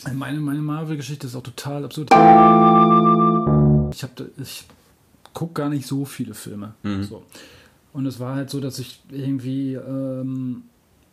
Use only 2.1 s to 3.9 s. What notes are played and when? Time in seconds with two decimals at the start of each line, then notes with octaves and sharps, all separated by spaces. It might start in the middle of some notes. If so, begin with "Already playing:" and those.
2.11 E3 A3 F4 G5 D6
3.47 D2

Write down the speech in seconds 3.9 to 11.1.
Ich, ich gucke gar nicht so viele Filme. Mhm. So. Und es war halt so, dass ich irgendwie ähm,